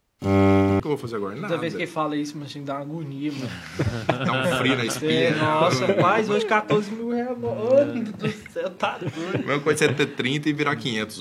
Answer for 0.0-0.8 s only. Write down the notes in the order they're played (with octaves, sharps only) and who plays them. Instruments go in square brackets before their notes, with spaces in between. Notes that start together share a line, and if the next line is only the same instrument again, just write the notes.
[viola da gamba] G2